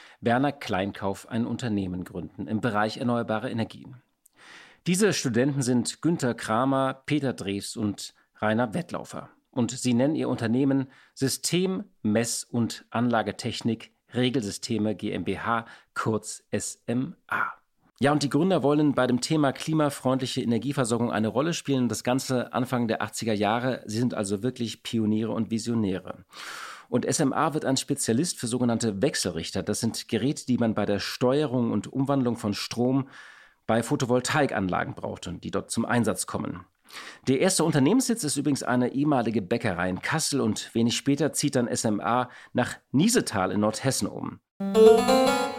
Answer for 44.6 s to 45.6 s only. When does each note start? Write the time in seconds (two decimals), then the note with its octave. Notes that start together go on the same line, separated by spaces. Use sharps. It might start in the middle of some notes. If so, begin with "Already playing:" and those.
Already playing: G3
44.75 A3
44.86 A#3
44.98 B3
45.08 A#3 C4
45.26 B3 C#4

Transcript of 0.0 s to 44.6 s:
Werner Kleinkauf ein Unternehmen gründen im Bereich erneuerbare Energien. Diese Studenten sind Günter Kramer, Peter Drews und Rainer Wettlaufer. Und sie nennen ihr Unternehmen System, Mess- und Anlagetechnik Regelsysteme GmbH, kurz SMA. Ja, und die Gründer wollen bei dem Thema klimafreundliche Energieversorgung eine Rolle spielen. Das Ganze Anfang der 80er Jahre. Sie sind also wirklich Pioniere und Visionäre. Und SMA wird ein Spezialist für sogenannte Wechselrichter. Das sind Geräte, die man bei der Steuerung und Umwandlung von Strom bei Photovoltaikanlagen braucht und die dort zum Einsatz kommen. Der erste Unternehmenssitz ist übrigens eine ehemalige Bäckerei in Kassel und wenig später zieht dann SMA nach Niesetal in Nordhessen um.